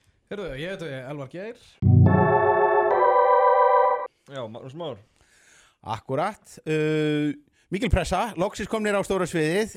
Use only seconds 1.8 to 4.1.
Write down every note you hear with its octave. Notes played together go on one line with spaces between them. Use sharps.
G2 B2 D#3 F#3
F#4 G#4 C#5 E5 A5
B4 C5 D5 G5 B5